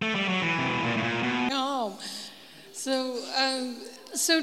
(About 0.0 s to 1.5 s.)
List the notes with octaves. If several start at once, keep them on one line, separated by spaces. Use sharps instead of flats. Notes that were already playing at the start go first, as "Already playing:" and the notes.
A3
G3
F#3
E3
C3
B2
A#2
A2
A#2
B2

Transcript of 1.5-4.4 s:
home. So, um, so